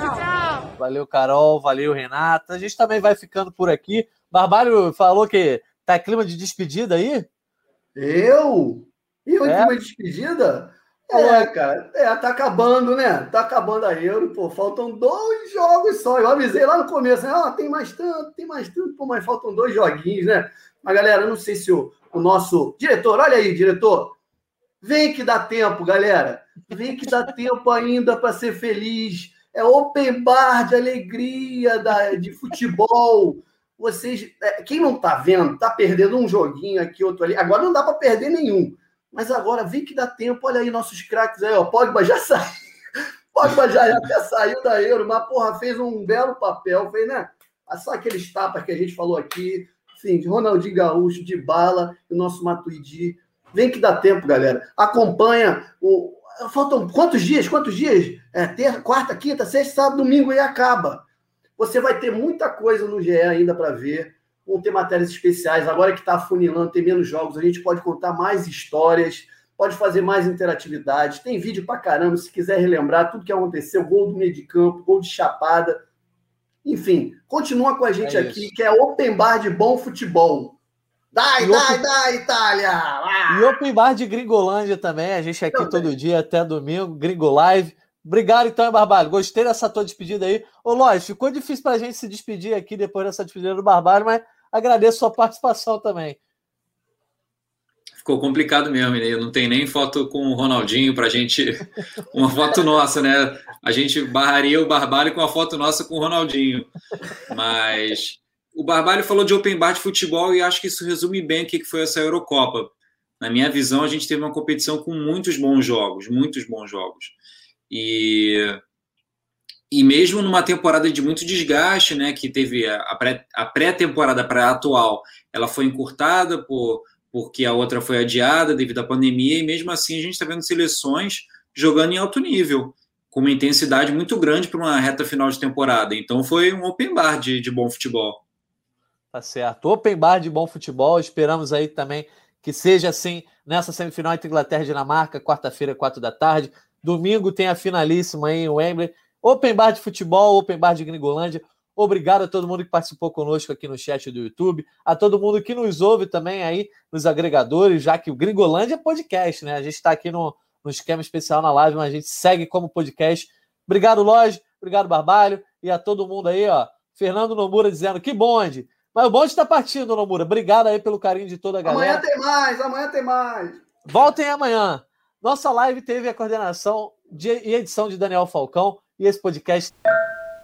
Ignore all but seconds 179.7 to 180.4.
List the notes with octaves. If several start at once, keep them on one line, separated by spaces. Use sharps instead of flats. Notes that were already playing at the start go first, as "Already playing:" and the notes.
E5 F6 G6